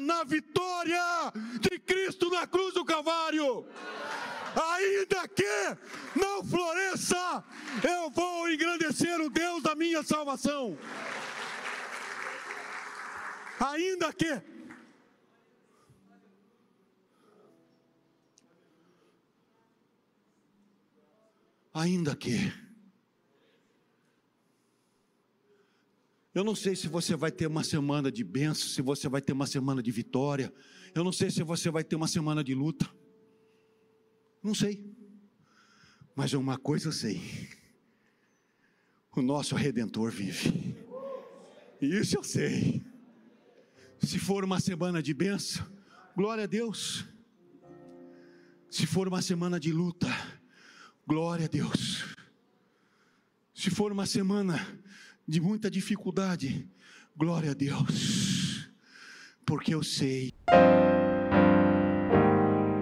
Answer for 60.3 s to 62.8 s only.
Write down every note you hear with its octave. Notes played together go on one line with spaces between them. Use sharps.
F5
G2 F3 C4 C5 D#5
G2 F3 C4
G#2 D#3 G3 A#3